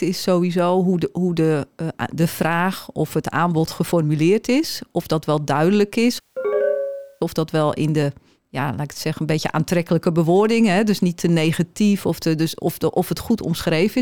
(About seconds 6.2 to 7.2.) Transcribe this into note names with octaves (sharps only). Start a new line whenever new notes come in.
C5
G#4
D5
C#5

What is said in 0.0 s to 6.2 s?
is sowieso hoe, de, hoe de, eh, de vraag of het aanbod geformuleerd is. Of dat wel duidelijk is,